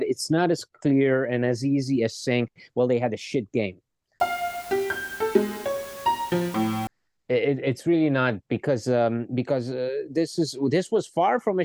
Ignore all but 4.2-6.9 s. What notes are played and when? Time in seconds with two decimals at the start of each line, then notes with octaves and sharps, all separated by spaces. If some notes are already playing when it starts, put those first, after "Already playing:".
4.21 F5
4.71 G4
4.90 G6
5.20 A4
5.35 G#3
5.66 C#5
6.06 A#5
6.32 F3
6.54 A2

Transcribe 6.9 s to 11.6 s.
It, it's really not because um, because uh, this is this was far from a